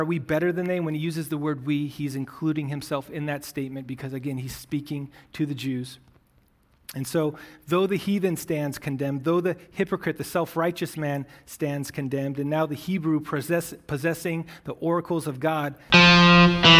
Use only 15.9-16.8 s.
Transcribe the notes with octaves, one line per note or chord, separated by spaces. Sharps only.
F3
E3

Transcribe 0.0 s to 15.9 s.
Are we better than they? When he uses the word we, he's including himself in that statement because, again, he's speaking to the Jews. And so, though the heathen stands condemned, though the hypocrite, the self righteous man, stands condemned, and now the Hebrew possess, possessing the oracles of God